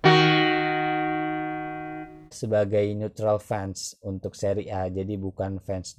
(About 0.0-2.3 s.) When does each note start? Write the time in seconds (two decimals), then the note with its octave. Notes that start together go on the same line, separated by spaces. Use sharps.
0.04 D#3 F#4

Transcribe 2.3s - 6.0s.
sebagai neutral fans untuk Serie A jadi bukan fans